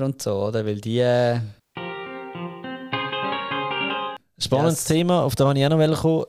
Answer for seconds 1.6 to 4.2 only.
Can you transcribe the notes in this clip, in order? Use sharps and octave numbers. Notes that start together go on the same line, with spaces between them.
F3 G4 A#4
C4
F3
C4
C#3 G#4 C5
G#4 C5
G3 C#4
A#4 C#5
C#3 G#4 C5
G4 A#4
G3 C#4
G#4 C5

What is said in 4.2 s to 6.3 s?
Spannendes yes. Thema, auf das habe ich auch noch kommen.